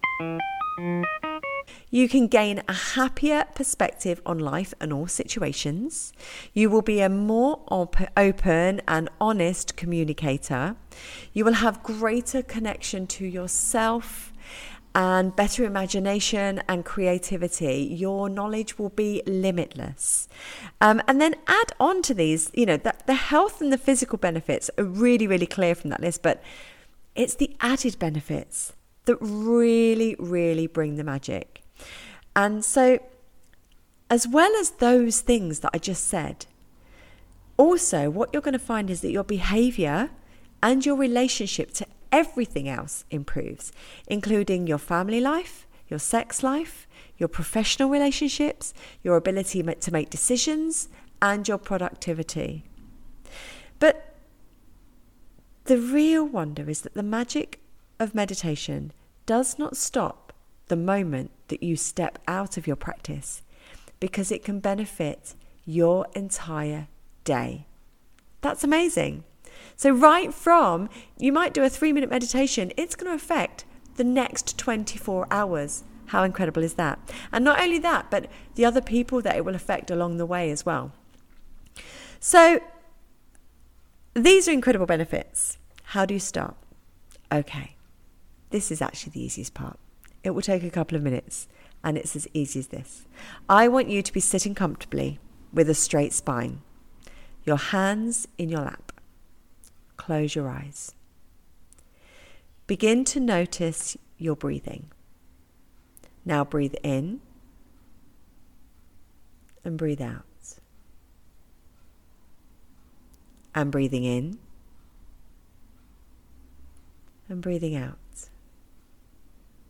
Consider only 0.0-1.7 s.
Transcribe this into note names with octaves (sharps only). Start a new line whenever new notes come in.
C6
E3
G5
D#6
F3
D#5
D#4
C#5